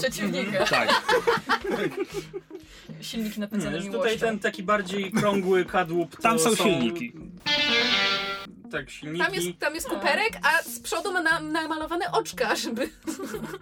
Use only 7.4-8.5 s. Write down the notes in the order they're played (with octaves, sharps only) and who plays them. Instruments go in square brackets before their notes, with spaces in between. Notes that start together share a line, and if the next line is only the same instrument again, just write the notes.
[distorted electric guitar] D4
D4
A#3
B3
G3